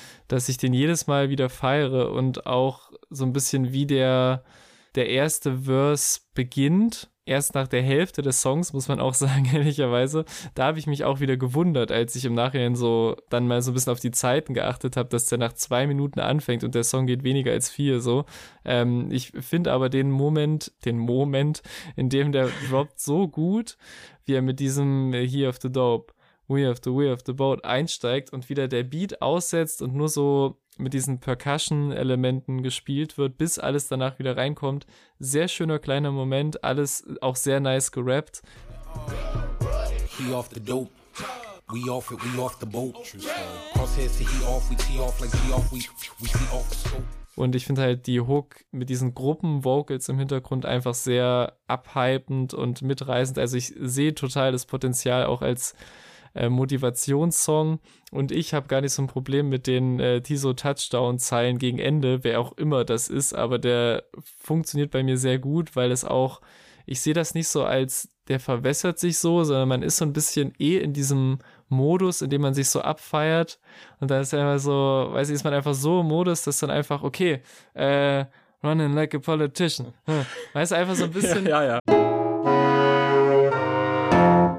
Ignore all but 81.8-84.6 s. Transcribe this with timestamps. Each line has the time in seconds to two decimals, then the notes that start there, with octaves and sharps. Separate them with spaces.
81.88 A#2 E4 G#4
82.45 C#3 B3
83.50 G#2 C3 A#4
84.11 F2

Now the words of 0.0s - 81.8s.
dass ich den jedes Mal wieder feiere und auch so ein bisschen wie der, der erste Verse beginnt, erst nach der Hälfte des Songs, muss man auch sagen, ehrlicherweise, da habe ich mich auch wieder gewundert, als ich im Nachhinein so dann mal so ein bisschen auf die Zeiten geachtet habe, dass der nach zwei Minuten anfängt und der Song geht weniger als vier, so. Ähm, ich finde aber den Moment, den Moment, in dem der droppt so gut, wie er mit diesem äh, Here of the Dope, We have the We have the Boat einsteigt und wieder der Beat aussetzt und nur so mit diesen Percussion-Elementen gespielt wird, bis alles danach wieder reinkommt. Sehr schöner kleiner Moment, alles auch sehr nice gerappt. He off the dope. We off it, we off the boat. Und ich finde halt die Hook mit diesen Gruppen-Vocals im Hintergrund einfach sehr abhypend und mitreißend. Also ich sehe total das Potenzial auch als äh, Motivationssong. Und ich habe gar nicht so ein Problem mit den äh, Tiso Touchdown Zeilen gegen Ende, wer auch immer das ist, aber der funktioniert bei mir sehr gut, weil es auch ich sehe das nicht so als der verwässert sich so, sondern man ist so ein bisschen eh in diesem Modus, in dem man sich so abfeiert. Und da ist einfach so, weiß ich, ist man einfach so im Modus, dass dann einfach okay, äh running like a politician. Weißt du, einfach so ein bisschen ja, ja, ja.